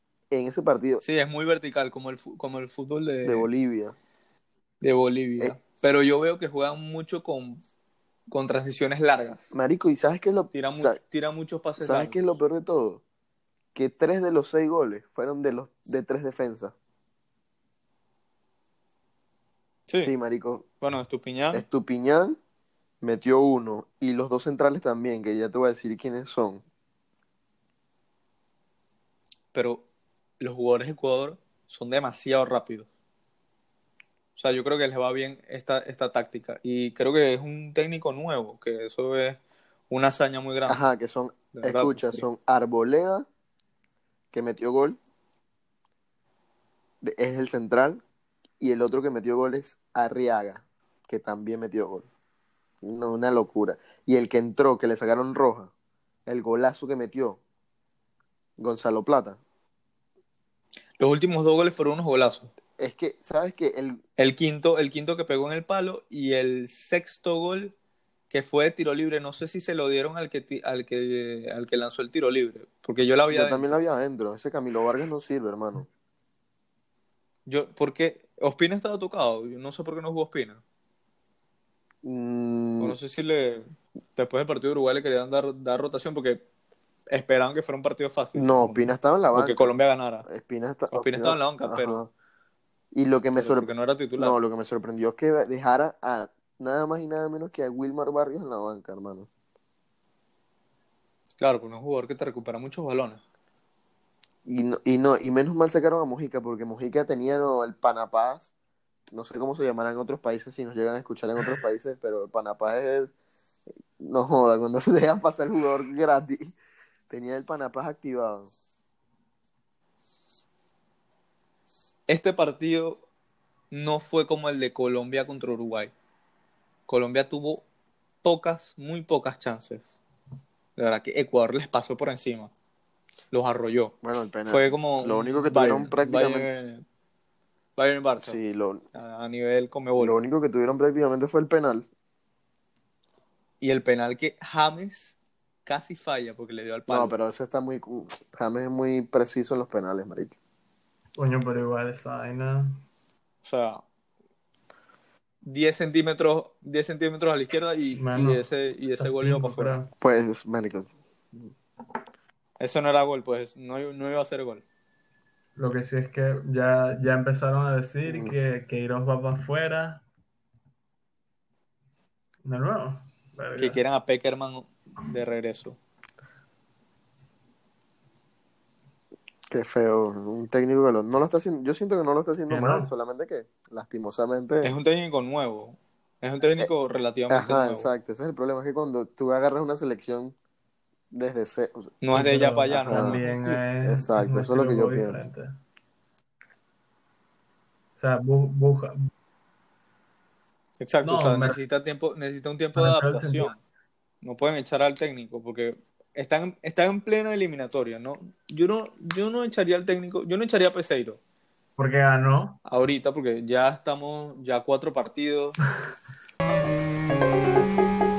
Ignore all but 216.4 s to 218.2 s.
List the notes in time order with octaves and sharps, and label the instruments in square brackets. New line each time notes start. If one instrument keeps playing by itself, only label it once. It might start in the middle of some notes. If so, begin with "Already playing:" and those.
Already playing: [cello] E3 [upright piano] C#5
[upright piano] D5
[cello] D#3 [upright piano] D5
[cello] C#3 [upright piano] C#5
[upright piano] C5
G4
F#4
[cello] G3 [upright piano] G#4
[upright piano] G#4
G#4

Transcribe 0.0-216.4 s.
en ese partido... Sí, es muy vertical, como el, como el fútbol de... De Bolivia. De Bolivia. Eh, pero yo veo que juegan mucho con, con transiciones largas. Marico, ¿y sabes qué es lo... Tira, tira muchos pases ¿Sabes qué es lo peor de todo? Que tres de los seis goles fueron de, los, de tres defensas. Sí. marico. Bueno, Estupiñán. Estupiñán metió uno. Y los dos centrales también, que ya te voy a decir quiénes son. Pero los jugadores de Ecuador son demasiado rápidos. O sea, yo creo que les va bien esta, esta táctica. Y creo que es un técnico nuevo, que eso es una hazaña muy grande. Ajá, que son, escucha, son Arboleda, que metió gol. Es el central. Y el otro que metió gol es Arriaga, que también metió gol. una locura. Y el que entró, que le sacaron roja, el golazo que metió, Gonzalo Plata. Los últimos dos goles fueron unos golazos. Es que, ¿sabes qué? El... el quinto, el quinto que pegó en el palo y el sexto gol que fue de tiro libre, no sé si se lo dieron al que, al que, al que lanzó el tiro libre, porque yo la había Yo también la había adentro, ese Camilo Vargas no sirve, hermano. Yo, porque Ospina estaba tocado, yo no sé por qué no jugó Ospina. Mm. no sé si le después del partido de Uruguay le querían dar, dar rotación porque esperaban que fuera un partido fácil. No, Ospina estaba en la banca. Porque Colombia ganara. Ospina, estaba en la banca, pero. Y lo que me sorprendió. no era titular. No, lo que me sorprendió es que dejara a nada más y nada menos que a Wilmar Barrios en la banca, hermano. Claro, con un jugador que te recupera muchos balones. Y no, y no, y menos mal sacaron a Mojica, porque Mojica tenía el Panapaz, no sé cómo se llamará en otros países, si nos llegan a escuchar en otros países, pero el Panapaz es, no joda, cuando se dejan pasar el jugador gratis, tenía el Panapaz activado. Este partido no fue como el de Colombia contra Uruguay. Colombia tuvo pocas, muy pocas chances. De verdad que Ecuador les pasó por encima los arrolló. Bueno, el penal. Fue como. Lo único que tuvieron prácticamente. Bayern, Barça. Sí, lo... a, nivel Comebol. Lo único que tuvieron prácticamente fue el penal. Y el penal que James casi falla porque le dio al palo. No, pero ese está muy. James es muy preciso en los penales, marico. Coño, pero igual esa vaina. O sea. 10 centímetros, 10 centímetros a la izquierda y, y ese, y ese gol iba para afuera. Pues, marico. Eso no era gol, pues no, no iba a ser gol. Lo que sí es que ya, ya empezaron a decir mm. que, que Iros va para afuera. De nuevo. Que quieran a Peckerman de regreso. Qué feo, un técnico que no lo está haciendo, yo siento que no lo está haciendo mal, solamente que lastimosamente es un técnico nuevo. Es un técnico eh, relativamente Ajá, exacto. Ese es el problema, es que cuando tú agarras una selección desde cero... no es de ella para allá, ¿no? También es, Exacto, eso es lo que yo pienso. O sea, busca... Exacto, o sea, necesita, tiempo, necesita un tiempo de adaptación. No pueden echar al técnico porque están, están en plena eliminatoria, ¿no? Yo no, yo no echaría al técnico, yo no echaría a Peseiro. ¿Por qué ganó? Ahorita, porque ya estamos, ya cuatro partidos.